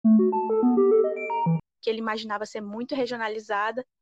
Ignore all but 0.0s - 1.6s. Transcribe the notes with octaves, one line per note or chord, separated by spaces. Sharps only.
A3
F#4
A5
A4
B3
G4
A4
D#5
D7
A#5
E3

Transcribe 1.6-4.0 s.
que ele imaginava ser muito regionalizada,